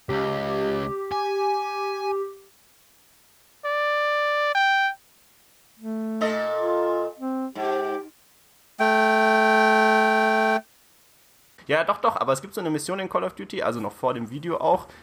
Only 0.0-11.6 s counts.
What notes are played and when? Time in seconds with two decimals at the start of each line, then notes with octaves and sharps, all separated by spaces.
0.09 C#2 G4
1.12 G#5
3.65 D5
4.55 G5
5.79 A3
6.21 A#2 A4 D#5
6.60 F4
7.19 C4
7.55 G#2 G4
8.80 A3 G5